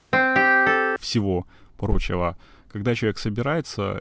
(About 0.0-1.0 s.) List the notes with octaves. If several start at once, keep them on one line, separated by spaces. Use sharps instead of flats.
C4
G4
A4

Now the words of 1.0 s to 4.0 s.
всего прочего, когда человек собирается,